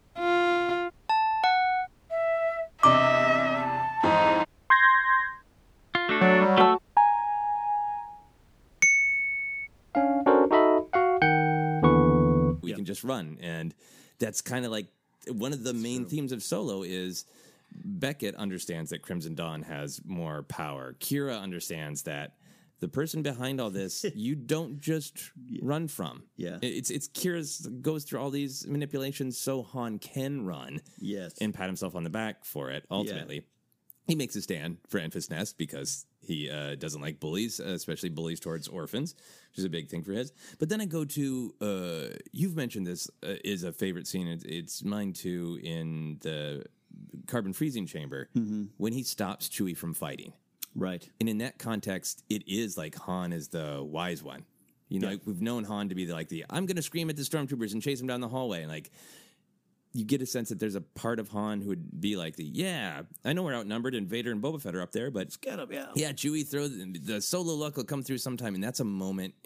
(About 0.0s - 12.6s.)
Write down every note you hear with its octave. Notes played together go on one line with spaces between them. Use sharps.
F4
A5
F#5
E5
E2 C3 D4 D#5 E5 D6
A5
F2 G#2 E3 D#4
C6 G6 G#6 A#6
F4
A3 D4 F#4 A4
F#3 D5
G3
A3 F#4 A5 E6
G#5 A#5
C#7
C#4 D4 F5
C#4 D4 F#4 A4 A#4 C5
D#4 F#4 A4 D#5 E5 B5
F#4 F5 F#5
D#3 F#5 G5 G6 C#7
D#2 D3 E3 B3 B4 C#6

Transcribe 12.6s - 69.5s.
We Yeah. can just run. And that's kind of like one of the main themes of Solo is Beckett understands that Crimson Dawn has more power. Qi'ra understands that the person behind all this you don't just run from. Yeah. It's it's Qi'ra's goes through all these manipulations so Han can run Yes. and pat himself on the back for it ultimately. He makes a stand for Enfys Nest because he uh, doesn't like bullies, uh, especially bullies towards orphans, which is a big thing for his. But then I go to uh, you've mentioned this uh, is a favorite scene. It's, it's mine too in the carbon freezing chamber when he stops Chewie from fighting. Right. And in that context, it is like Han is the wise one. You know, Yeah. like we've known Han to be the, like the I'm going to scream at the stormtroopers and chase them down the hallway, and like you get a sense that there's a part of Han who would be like the yeah, I know we're outnumbered and Vader and Boba Fett are up there, but Get up, yeah. yeah, Chewie throw the, the solo luck will come through sometime, and that's a moment